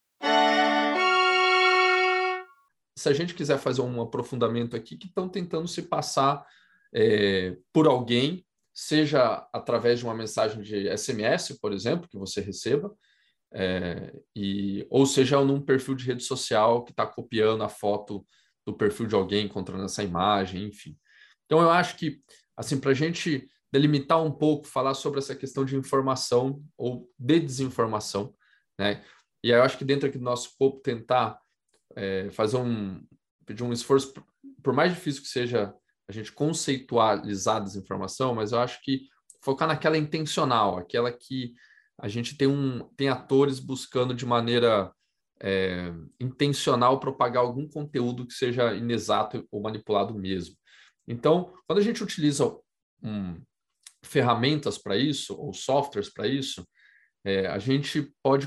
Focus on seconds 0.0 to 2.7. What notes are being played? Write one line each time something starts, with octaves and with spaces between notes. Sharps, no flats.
A3 D4 F#5 A#6
F#4 C#6 F6